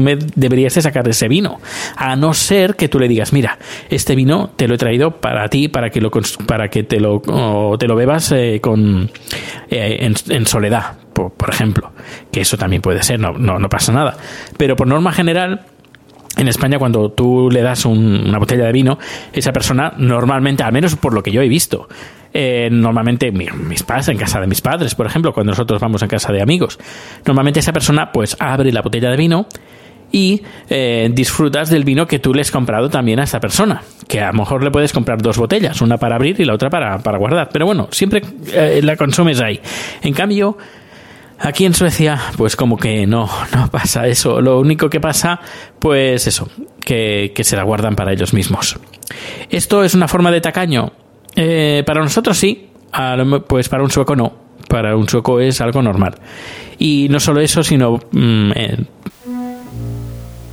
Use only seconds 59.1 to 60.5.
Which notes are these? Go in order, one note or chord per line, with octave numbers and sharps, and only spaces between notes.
B3
A#1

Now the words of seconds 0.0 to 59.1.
me deberías de sacar ese vino, a no ser que tú le digas, mira, este vino te lo he traído para ti, para que lo para que te lo te lo bebas eh, con eh, en, soledad, por, por, ejemplo, que eso también puede ser, no, no, no pasa nada, pero por norma general en España, cuando tú le das una botella de vino, esa persona normalmente, al menos por lo que yo he visto, eh, normalmente mis padres, en casa de mis padres, por ejemplo, cuando nosotros vamos a casa de amigos, normalmente esa persona pues abre la botella de vino y eh, disfrutas del vino que tú le has comprado también a esa persona. Que a lo mejor le puedes comprar dos botellas, una para abrir y la otra para, para guardar. Pero bueno, siempre eh, la consumes ahí. En cambio, Aquí en Suecia, pues como que no, no pasa eso. Lo único que pasa, pues eso, que, que se la guardan para ellos mismos. ¿Esto es una forma de tacaño? Eh, para nosotros sí, pues para un sueco no. Para un sueco es algo normal. Y no solo eso, sino mm, eh,